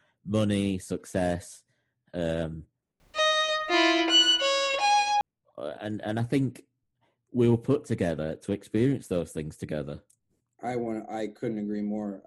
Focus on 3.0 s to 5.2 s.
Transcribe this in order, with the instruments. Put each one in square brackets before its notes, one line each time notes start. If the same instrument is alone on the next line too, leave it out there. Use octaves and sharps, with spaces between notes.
[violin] D#5
E4 F4
F#6
C#5
G#5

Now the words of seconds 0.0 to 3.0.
money, success, um,